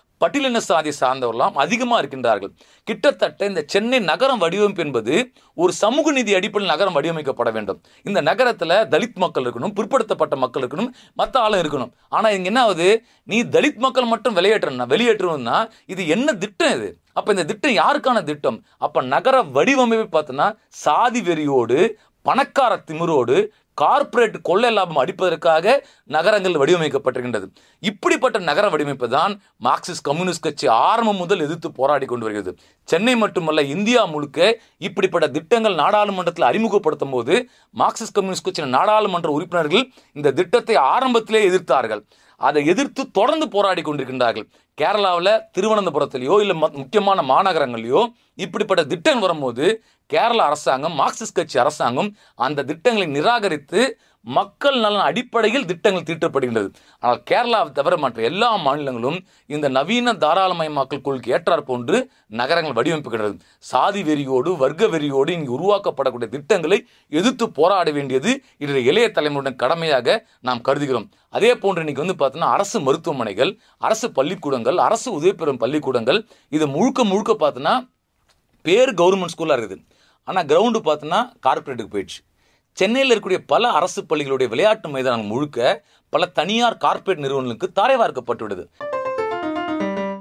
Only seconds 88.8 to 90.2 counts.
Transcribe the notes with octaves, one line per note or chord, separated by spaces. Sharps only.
D5
C5
C5
A4
F4
D#4
F4
D#4
G3
G3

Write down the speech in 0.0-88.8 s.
பட்டியலின சாதி சார்ந்தவர்களாம் அதிகமாக இருக்கின்றார்கள் கிட்டத்தட்ட இந்த சென்னை நகரம் வடிவமைப்பு என்பது ஒரு சமூக நீதி அடிப்படையில் நகரம் வடிவமைக்கப்பட வேண்டும். இந்த நகரத்தில் தலித் மக்கள் இருக்கணும் பிற்படுத்தப்பட்ட மக்கள் இருக்கணும் மற்ற ஆளும் இருக்கணும். ஆனால் இங்கே என்ன ஆகுது? நீ தலித் மக்கள் மட்டும் வெளியேற்றணும் வெளியேற்றணும்னா இது என்ன திட்டம் இது? அப்போ இந்த திட்டம் யாருக்கான திட்டம்? அப்போ நகர வடிவமைப்பு பார்த்தோன்னா சாதி வெறியோடு பணக்கார திமிரோடு கார்ப்பரேட் கொள்ளை லாபம் அடிப்பதற்காக நகரங்கள் வடிவமைக்கப்பட்டிருக்கின்றது. இப்படிப்பட்ட நகர வடிவமைப்பு தான் மார்க்சிஸ்ட் கம்யூனிஸ்ட் கட்சி ஆரம்பம் முதல் எதிர்த்து போராடி கொண்டு வருகிறது. சென்னை மட்டுமல்ல இந்தியா முழுக்க இப்படிப்பட்ட திட்டங்கள் நாடாளுமன்றத்தில் அறிமுகப்படுத்தும் போது மார்க்சிஸ்ட் கம்யூனிஸ்ட் கட்சியின் நாடாளுமன்ற உறுப்பினர்கள் இந்த திட்டத்தை ஆரம்பத்திலே எதிர்த்தார்கள். அதை எதிர்த்து தொடர்ந்து போராடி கொண்டிருக்கின்றார்கள். கேரளாவில் திருவனந்தபுரத்திலேயோ இல்லை முக்கியமான மாநகரங்களையோ இப்படிப்பட்ட திட்டம் வரும்போது கேரள அரசாங்கம் மார்க்சிஸ்ட் கட்சி அரசாங்கம் அந்த திட்டங்களை நிராகரித்து மக்கள் நலன் அடிப்படையில் திட்டங்கள் தீட்டப்படுகின்றது. ஆனால் கேரளாவை தவிர மற்ற எல்லா மாநிலங்களும் இந்த நவீன தாராளமயமாக்கல் கொள்கை ஏற்றார் போன்று நகரங்கள் வடிவமைப்புகின்றது. சாதி வெறியோடு வர்க்க வெறியோடு இங்கு உருவாக்கப்படக்கூடிய திட்டங்களை எதிர்த்து போராட வேண்டியது இன்றைய இளைய தலைமுறையின் கடமையாக நாம் கருதுகிறோம். அதே போன்று இன்னைக்கு வந்து பார்த்தோன்னா அரசு மருத்துவமனைகள் அரசு பள்ளிக்கூடங்கள் அரசு உதவி பெறும் பள்ளிக்கூடங்கள் இது முழுக்க முழுக்க பார்த்தோன்னா பேர் கவர்மெண்ட் ஸ்கூலாக இருக்குது. ஆனால் கிரவுண்டு பார்த்தோன்னா கார்ப்பரேட்டுக்கு போயிடுச்சு. சென்னையில் இருக்கக்கூடிய பல அரசு பள்ளிகளுடைய விளையாட்டு மைதானம் முழுக்க பல தனியார் கார்ப்பரேட் நிறுவனங்களுக்கு தாரை வார்க்கப்பட்டு விடுது.